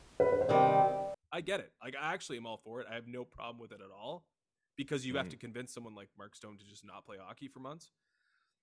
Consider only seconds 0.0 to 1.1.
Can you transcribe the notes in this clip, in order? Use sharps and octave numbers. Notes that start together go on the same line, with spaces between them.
B4
B4
C5
C3 D#3 G3 D5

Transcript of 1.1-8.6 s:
I get it. Like I actually am all for it. I have no problem with it at all because you mm. have to convince someone like Mark Stone to just not play hockey for months